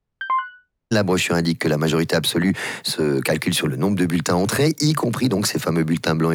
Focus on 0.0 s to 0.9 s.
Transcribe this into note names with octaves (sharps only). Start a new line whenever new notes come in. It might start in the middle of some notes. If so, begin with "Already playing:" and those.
G6
C6
F#6